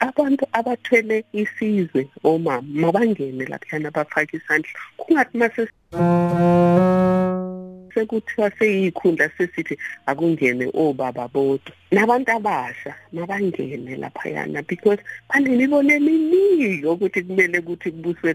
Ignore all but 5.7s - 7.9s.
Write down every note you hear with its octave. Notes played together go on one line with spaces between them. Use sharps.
F3
F3
F#3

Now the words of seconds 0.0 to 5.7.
abantu abathwele isizwe omama mabangene laphana bafaka isandla. Kungathi mase